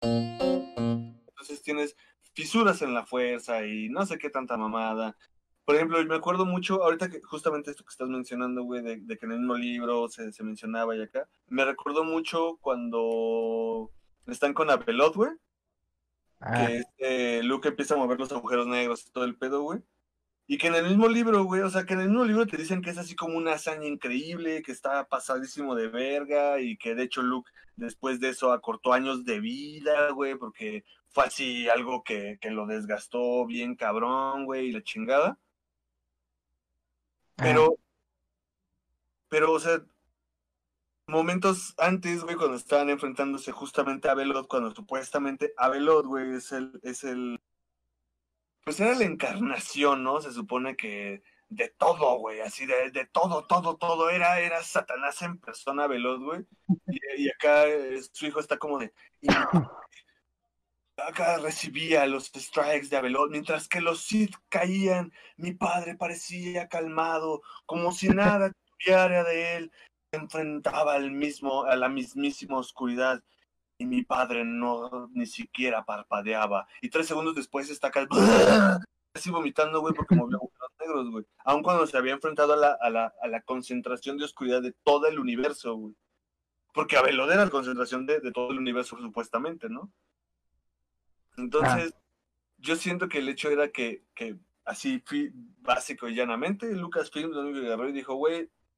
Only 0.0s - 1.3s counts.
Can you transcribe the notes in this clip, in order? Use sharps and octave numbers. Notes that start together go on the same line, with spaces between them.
A#2 F4
F#3 C4
A#2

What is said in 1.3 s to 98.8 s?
Entonces tienes fisuras en la fuerza y no sé qué tanta mamada. Por ejemplo, me acuerdo mucho, ahorita que justamente esto que estás mencionando, güey, de, de que en el mismo libro se, se mencionaba y acá, me recordó mucho cuando están con Abelot, güey, Ah, que este, Luke empieza a mover los agujeros negros y todo el pedo, güey. Y que en el mismo libro, güey, o sea, que en el mismo libro te dicen que es así como una hazaña increíble, que está pasadísimo de verga y que de hecho Luke después de eso acortó años de vida, güey, porque fue así algo que, que lo desgastó bien cabrón, güey, y la chingada. Pero, pero, o sea, momentos antes, güey, cuando estaban enfrentándose justamente a Belot, cuando supuestamente Abelot, güey, es el, es el, pues era la encarnación, ¿no? Se supone que de todo, güey, así de, de todo, todo, todo, era, era Satanás en persona Belot, güey. Y, acá eh, su hijo está como de, acá recibía los strikes de Abelot, mientras que los Sith caían, mi padre parecía calmado, como si nada tuviera de él, enfrentaba al mismo, a la mismísima oscuridad, y mi padre no ni siquiera parpadeaba. Y tres segundos después está acá, así vomitando, güey, porque movió agujeros negros, güey. Aun cuando se había enfrentado a la, a la, a la concentración de oscuridad de todo el universo, güey. Porque Abelot era la concentración de, de todo el universo, supuestamente, ¿no? Entonces, yo siento que el hecho era que, que así básico y llanamente, Lucasfilm lo único que agarró y dijo, güey,